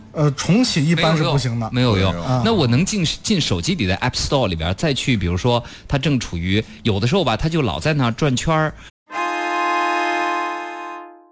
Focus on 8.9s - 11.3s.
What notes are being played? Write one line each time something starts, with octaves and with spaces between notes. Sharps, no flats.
D#4 F4 A4 C5 G#5 D#6